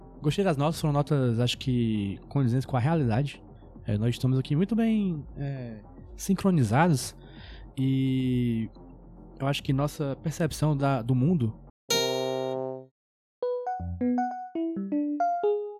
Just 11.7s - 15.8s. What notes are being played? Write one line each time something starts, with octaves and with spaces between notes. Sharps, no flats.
C3 A#4
B4
F#5
F2
B3
F#5
F#5
E4
G3
D4
F5
G#4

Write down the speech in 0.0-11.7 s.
gostei das notas, foram notas, acho que, condizentes com a realidade. É, nós estamos aqui muito bem é, sincronizados e eu acho que nossa percepção da- do mundo